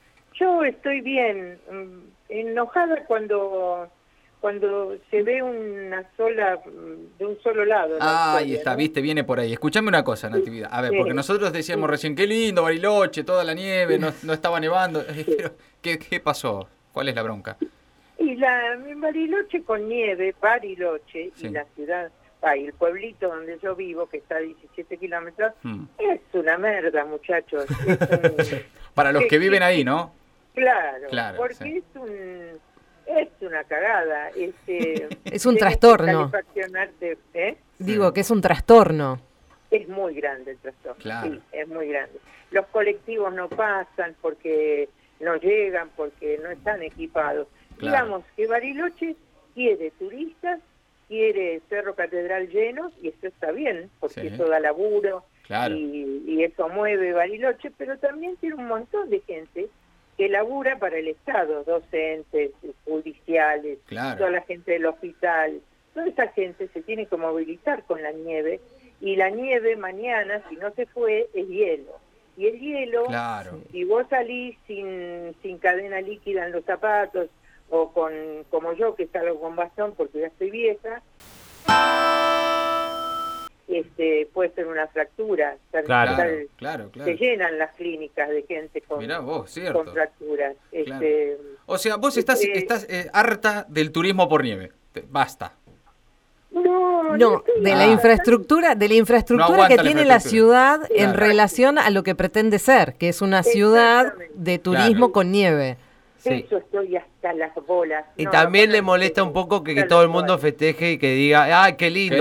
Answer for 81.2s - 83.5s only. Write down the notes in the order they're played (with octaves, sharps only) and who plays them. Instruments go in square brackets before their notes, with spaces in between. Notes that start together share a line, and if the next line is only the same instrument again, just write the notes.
[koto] B3 C4 [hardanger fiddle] E4 D5 [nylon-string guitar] A5 [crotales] E6